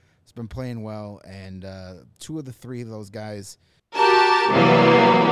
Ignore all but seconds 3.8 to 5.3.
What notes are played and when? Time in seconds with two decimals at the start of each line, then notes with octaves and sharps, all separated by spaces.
3.96 F#4 G4 A#4 A5
4.51 C3 E3 F#3 G3 A#3 B3